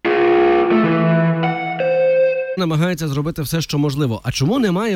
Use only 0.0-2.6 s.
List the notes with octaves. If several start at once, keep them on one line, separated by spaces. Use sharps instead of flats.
F4 G#4
A3
E3
F#5
C5